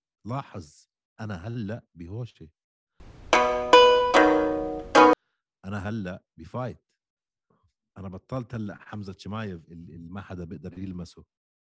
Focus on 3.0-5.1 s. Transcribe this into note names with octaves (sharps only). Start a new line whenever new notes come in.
B2 B3
B4
D#3 F#3 B3
D#3 F#3 B3 C#4